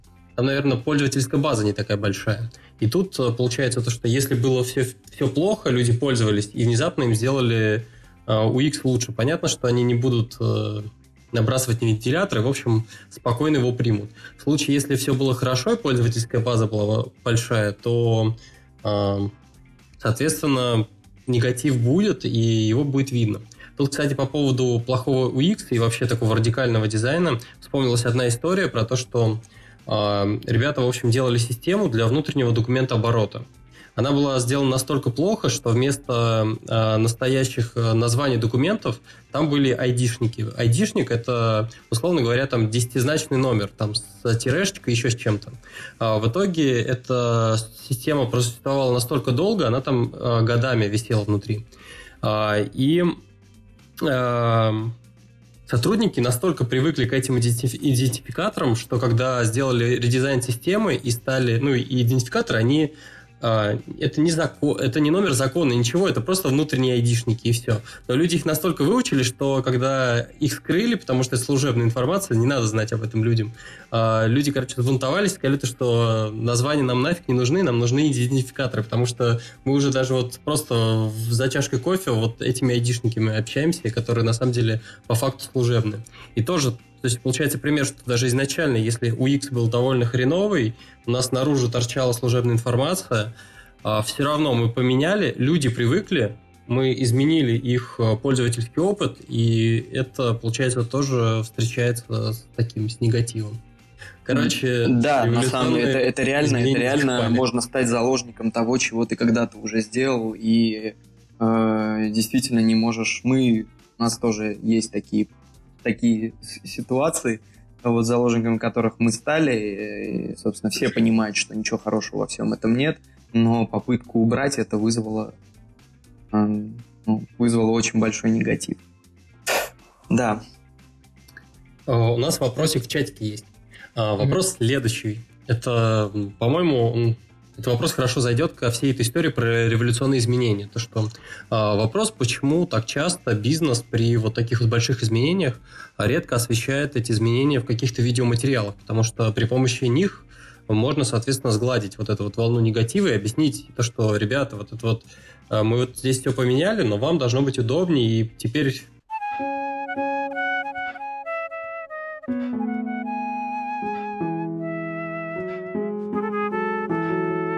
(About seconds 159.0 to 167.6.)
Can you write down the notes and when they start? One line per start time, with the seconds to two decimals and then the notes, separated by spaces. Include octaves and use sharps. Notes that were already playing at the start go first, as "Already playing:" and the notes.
159.10 A5
159.20 G#5
159.39 C#4
159.87 F#5
159.96 C#4 G#5
160.31 G#5
160.35 F#5
160.64 G#5
160.74 F#5
160.94 F#5
160.99 G#5
161.25 E5
161.50 E5
161.90 D#5
162.22 D#5
162.28 B3 C#5
162.53 A3
162.59 G#5
162.67 F#5
162.85 F#5
163.05 G#5
163.82 G#3
164.20 E3
164.59 E5
165.36 F#3
165.75 G#3
166.13 G#3 G#4
166.22 A4
166.31 G#4
166.51 F#3 A4
166.89 E3 A4
167.09 F#3
167.29 F#3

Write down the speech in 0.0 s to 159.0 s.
там, наверное, пользовательская база не такая большая. И тут э, получается то, что если было все, все плохо, люди пользовались, и внезапно им сделали э, UX лучше. Понятно, что они не будут э, набрасывать на вентилятор, и, в общем, спокойно его примут. В случае, если все было хорошо, и пользовательская база была большая, то, соответственно, негатив будет, и его будет видно. Тут, кстати, по поводу плохого UX и вообще такого радикального дизайна вспомнилась одна история про то, что ребята, в общем, делали систему для внутреннего документа оборота. Она была сделана настолько плохо, что вместо э, настоящих э, названий документов там были айдишники. Айдишник– это, условно говоря, там десятизначный номер, там с тирешечкой, еще с чем-то. А в итоге эта система просуществовала настолько долго, она там э, годами висела внутри. А, и Сотрудники настолько привыкли к этим идентификаторам, что когда сделали редизайн системы и стали, ну, и идентификаторы, они это не закон, это не номер закона, ничего, это просто внутренние айдишники и все. Но люди их настолько выучили, что когда их скрыли, потому что это служебная информация, не надо знать об этом людям. А, люди, короче, взбунтовались, сказали, что названия нам нафиг не нужны, нам нужны идентификаторы, потому что мы уже даже вот просто за чашкой кофе вот этими айдишниками общаемся, которые на самом деле по факту служебные. И тоже то есть получается пример, что даже изначально, если UX был довольно хреновый, у нас наружу торчала служебная информация, а все равно мы поменяли, люди привыкли, мы изменили их э, пользовательский опыт, и это, получается, тоже встречается с таким, с негативом. Короче, да, на самом деле, это, это реально, это реально можно стать заложником того, чего ты когда-то уже сделал, и э, действительно не можешь. Мы, у нас тоже есть такие такие ситуации, вот заложниками которых мы стали, и, собственно, все понимают, что ничего хорошего во всем этом нет, но попытку убрать это вызвало, ну, вызвало очень большой негатив. Да. У нас вопросик в чатике есть. А, вопрос mm-hmm. следующий. Это, по-моему, этот вопрос хорошо зайдет ко всей этой истории про революционные изменения. То, что э, вопрос, почему так часто бизнес при вот таких вот больших изменениях редко освещает эти изменения в каких-то видеоматериалах, потому что при помощи них можно, соответственно, сгладить вот эту вот волну негатива и объяснить то, что, ребята, вот это вот э, мы вот здесь все поменяли, но вам должно быть удобнее, и теперь